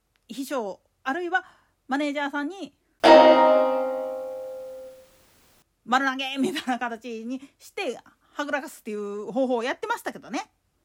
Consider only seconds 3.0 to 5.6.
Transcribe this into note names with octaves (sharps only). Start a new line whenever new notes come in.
F3 C4 C#4 D#4 D#5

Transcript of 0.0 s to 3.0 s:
秘書あるいはマネージャーさんに